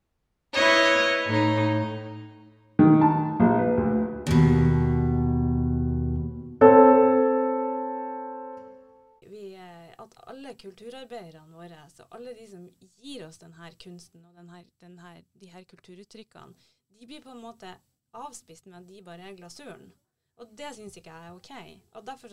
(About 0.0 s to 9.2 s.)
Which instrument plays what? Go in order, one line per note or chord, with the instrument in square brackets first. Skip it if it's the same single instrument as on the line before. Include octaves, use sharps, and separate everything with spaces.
[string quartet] E4 B4 C#5 D#5
A2 D#4
[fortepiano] D#3
A5
A#1
B4
D2
[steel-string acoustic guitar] D#2 B2
[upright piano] C4 A4 C#5